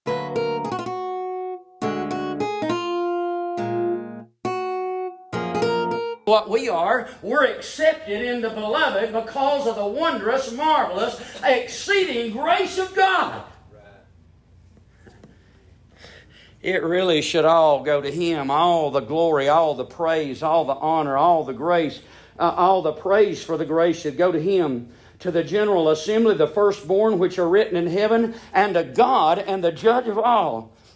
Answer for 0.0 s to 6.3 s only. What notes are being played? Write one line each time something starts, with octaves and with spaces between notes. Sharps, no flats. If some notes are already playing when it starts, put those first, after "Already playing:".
D2 D3 F#3 A#3 B4
A#4
G#4
F#4
F4
F#4
D2 D3 G#3 F#4
F#4
G#4
D#4
F4
A#2 G#3
F#4
F#2 F3 A#3 G#4
G#4
A#4
A#4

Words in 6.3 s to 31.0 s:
what we are. We're accepted in the beloved because of the wondrous, marvelous, exceeding grace of God. It really should all go to Him. All the glory, all the praise, all the honor, all the grace uh, all the praise for the grace should go to him, to the general assembly, the firstborn which are written in heaven, and to God and the judge of all,